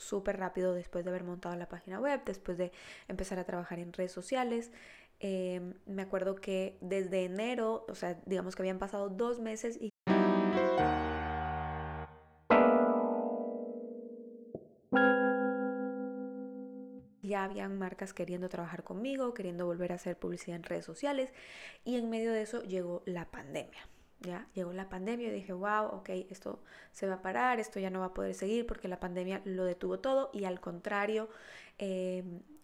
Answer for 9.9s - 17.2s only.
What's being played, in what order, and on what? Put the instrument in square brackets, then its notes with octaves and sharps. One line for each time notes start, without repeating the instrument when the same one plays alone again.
[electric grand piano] F#3 G3 B3 D#4 E4 G4
E4 F#4 C5
D#2 D#3 F#5
[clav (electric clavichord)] G#3 A#3 B3 D4 E5 F5
[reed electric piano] G#3 C4 B4 G5 F6 G#6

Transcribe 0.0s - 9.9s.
súper rápido después de haber montado la página web, después de empezar a trabajar en redes sociales. Em, me acuerdo que desde enero, o sea, digamos que habían pasado dos meses y